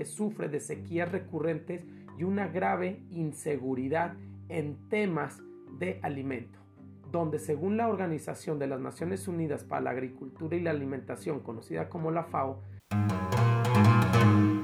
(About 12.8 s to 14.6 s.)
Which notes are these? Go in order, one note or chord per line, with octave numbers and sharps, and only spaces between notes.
G#2
F#2
B2
A#2
B2
G#2
A#2
F#2
A#2
G#2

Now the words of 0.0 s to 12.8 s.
sufre de sequías recurrentes y una grave inseguridad en temas de alimento, donde según la Organización de las Naciones Unidas para la Agricultura y la Alimentación, conocida como la FAO,